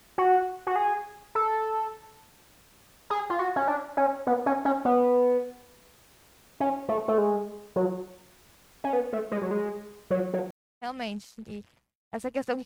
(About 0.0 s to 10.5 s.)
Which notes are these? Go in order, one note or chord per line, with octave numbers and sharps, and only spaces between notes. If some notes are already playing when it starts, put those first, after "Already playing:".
F#4
F#4
G#4
A4
G#4
F4
F#4
C#4
D4
C#4
B3
C#4
C#4
B3
C#4
A3
A3
G#3
F#3
C#4
B3
A3
G#3
F#3
G#3
F#3
F#3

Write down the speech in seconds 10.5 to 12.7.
realmente. E essa questão que